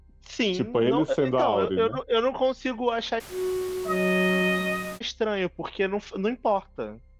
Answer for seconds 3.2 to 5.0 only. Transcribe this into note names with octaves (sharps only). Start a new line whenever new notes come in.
F#4
F#3 C#4 D#5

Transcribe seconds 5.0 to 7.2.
estranho, porque não, não importa.